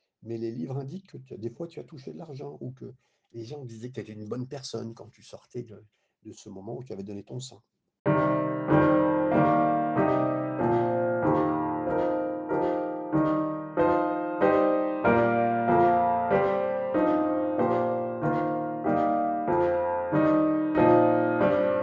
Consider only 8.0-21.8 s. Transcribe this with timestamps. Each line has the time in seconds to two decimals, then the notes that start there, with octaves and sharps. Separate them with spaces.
8.06 C3 D#3 G3
8.68 F2 D#3 G3 C4
9.32 D#3 G3 A#3
9.96 C3 G3 D#4 G4
10.59 A#2 F3 C4
11.23 F2 D#3 A#3 G4
11.87 F3 C4 D#4 A#4
12.49 F3 D#4 G4 A#4
13.13 D#3 G3 D#4
13.77 F3 D#4 C5
14.41 G3 D#4 G4 C5
15.04 A#2 G3 A#3 F4 A#4
15.68 F2 F3 A#3
16.30 G3 C4 G4 C5
16.94 G2 F3 C4 D#4
17.58 A#2 F3 A#3 G4 C5
18.22 D#3 A#3 F4 C5
18.84 G3 A#3 D#4 G4
19.48 F2 F3 C4
20.12 D#3 G3 D#4
20.75 A#2 F3 D#4
21.39 G2 G3 C4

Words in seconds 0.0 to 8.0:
mais les livres indiquent que des fois tu as touché de l'argent ou que les gens disaient que tu étais une bonne personne quand tu sortais de, ce moment où tu avais donné ton sang.